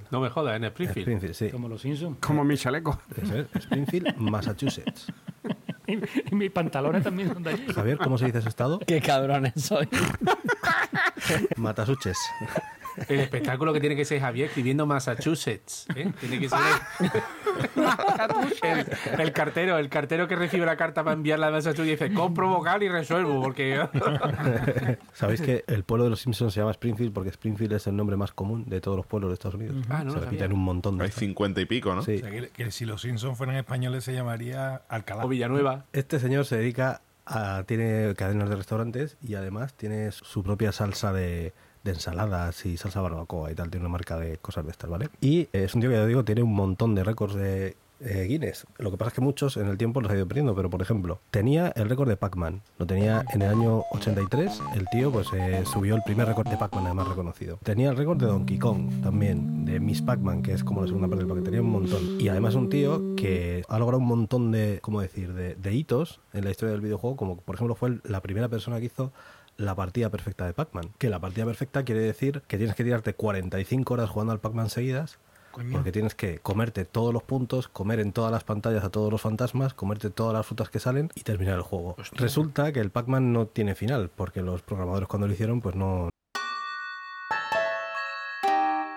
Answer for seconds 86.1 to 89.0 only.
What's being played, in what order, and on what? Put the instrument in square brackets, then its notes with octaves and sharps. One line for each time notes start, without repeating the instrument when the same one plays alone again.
[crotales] C#6 F#6 A#6 [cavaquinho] D6
[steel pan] A5 [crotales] E6 G#6 A#6
[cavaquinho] C#5 [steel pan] E5 A5 [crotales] E7
[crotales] C#6 G#6 A#6
[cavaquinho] D#4 G4